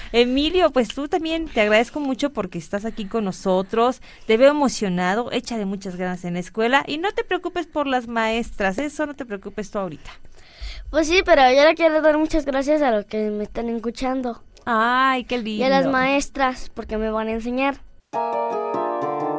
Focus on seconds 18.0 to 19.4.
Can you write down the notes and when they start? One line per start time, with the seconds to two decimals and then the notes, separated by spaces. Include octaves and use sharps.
18.13 A#3 A#4 E5 G#5
18.33 D5
18.50 G#4 E5 G#5
18.74 D4 F4 G4 E5
19.02 D3 A4 D5
19.20 D#3